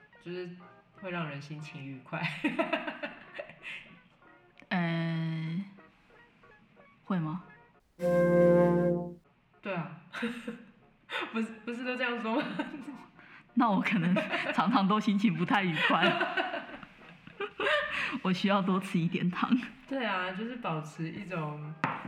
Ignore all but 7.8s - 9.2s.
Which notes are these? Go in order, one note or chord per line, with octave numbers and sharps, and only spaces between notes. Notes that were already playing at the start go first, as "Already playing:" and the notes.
D#2 F3 C5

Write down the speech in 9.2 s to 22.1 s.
对啊，不是不是都这样说吗？那我可能常常都心情不太愉快，我需要多吃一点糖。对啊，就是保持一种，